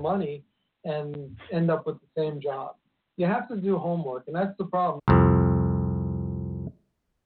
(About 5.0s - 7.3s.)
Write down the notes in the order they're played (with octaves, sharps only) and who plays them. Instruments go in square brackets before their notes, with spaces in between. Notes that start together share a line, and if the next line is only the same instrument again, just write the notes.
[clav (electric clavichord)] C2 F2